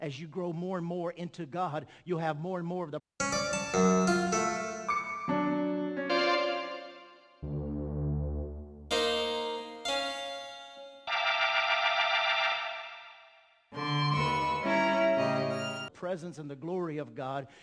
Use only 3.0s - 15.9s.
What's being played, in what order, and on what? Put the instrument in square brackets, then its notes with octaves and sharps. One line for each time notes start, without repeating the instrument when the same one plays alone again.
[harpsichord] C#4
D5
A5
F#2
F4
A3
[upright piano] D6 C#7
F#3 D4
C#4
[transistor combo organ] F4 C5 D5
[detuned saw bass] D2
[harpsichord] A#3 D#4 C5
C#4 F5
[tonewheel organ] E5 F5 G5 A5 A#5 D6
[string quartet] D3 C6
D#2 B4 C#6 E6
G3 C#4 E4 A#5
A2 C#3 G4 D#5
F6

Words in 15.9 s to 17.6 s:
presence and the glory of God.